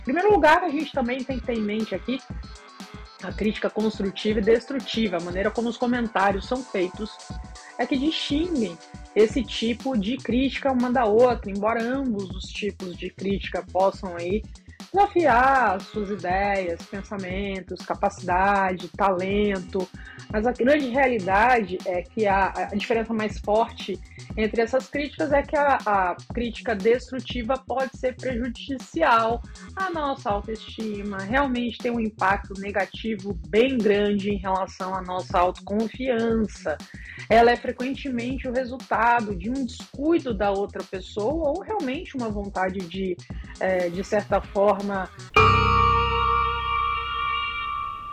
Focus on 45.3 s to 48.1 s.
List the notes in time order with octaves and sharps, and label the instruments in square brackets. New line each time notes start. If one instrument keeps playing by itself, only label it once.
[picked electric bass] C2 G2 [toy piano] A4 [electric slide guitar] A#4 [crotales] C#6 D6 E6